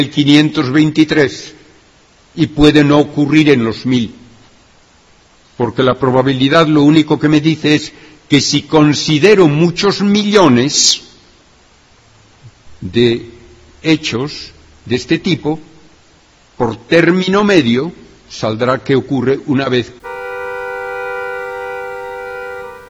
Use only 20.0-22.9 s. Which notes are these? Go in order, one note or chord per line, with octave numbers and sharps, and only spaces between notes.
G4 A#4 B4